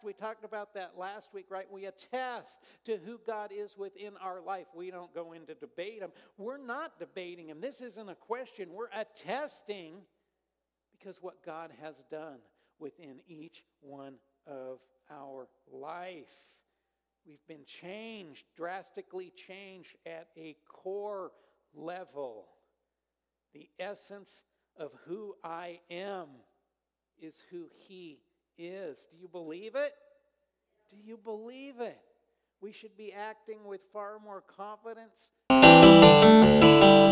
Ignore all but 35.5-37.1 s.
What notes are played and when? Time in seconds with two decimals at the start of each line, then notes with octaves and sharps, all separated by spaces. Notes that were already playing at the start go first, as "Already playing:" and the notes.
Already playing: C3
35.63 E3 D4 G4
35.83 G3 E4
36.02 D3 D4
36.22 A3
36.42 D2
36.62 D3 E4
36.82 G3